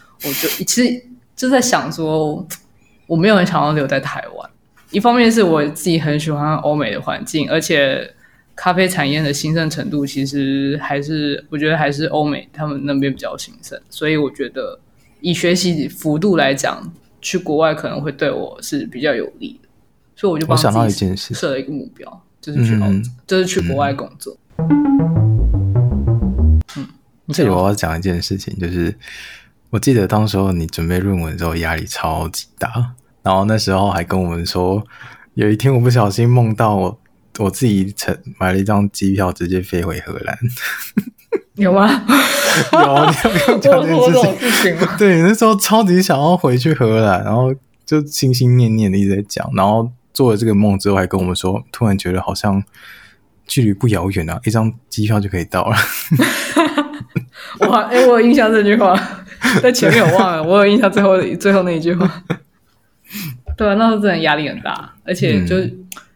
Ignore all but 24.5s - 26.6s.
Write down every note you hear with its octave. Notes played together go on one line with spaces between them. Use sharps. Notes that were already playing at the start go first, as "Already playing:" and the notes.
E3
D4
C#4
E3
A2
A1
G2
B2
C#2
A#2
C2
D#2